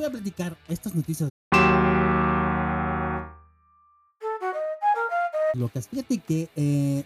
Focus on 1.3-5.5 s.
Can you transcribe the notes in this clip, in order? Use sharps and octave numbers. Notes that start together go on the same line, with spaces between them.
D#2 F#3 G4 C6 D6 E7
A4
F#4
D#5
G#5
A#4
F5
D#5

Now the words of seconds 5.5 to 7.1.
locas. Fíjate que eh,